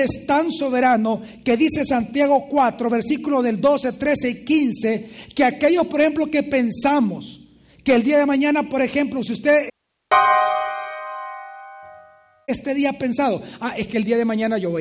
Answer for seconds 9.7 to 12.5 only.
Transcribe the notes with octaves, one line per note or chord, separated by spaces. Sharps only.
D#5 F#5 G5 C6 D6 D#6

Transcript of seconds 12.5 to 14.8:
este día ha pensado, ah, es que el día de mañana yo voy